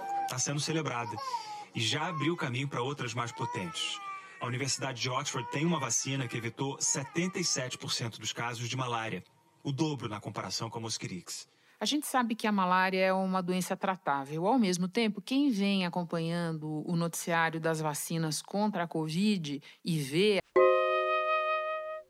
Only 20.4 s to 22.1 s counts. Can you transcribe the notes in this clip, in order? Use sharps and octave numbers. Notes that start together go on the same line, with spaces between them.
F#4 C5 D#5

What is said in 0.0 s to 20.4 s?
está sendo celebrada e já abriu caminho para outras mais potentes. A Universidade de Oxford tem uma vacina que evitou 77% dos casos de malária o dobro na comparação com a Mosquirix. A gente sabe que a malária é uma doença tratável. Ao mesmo tempo, quem vem acompanhando o noticiário das vacinas contra a Covid e vê